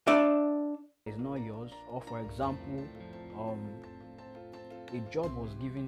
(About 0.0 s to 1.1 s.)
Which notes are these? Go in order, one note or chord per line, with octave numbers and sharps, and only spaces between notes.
D4 D5 E5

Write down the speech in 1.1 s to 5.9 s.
is not yours, or for example, um, a job was given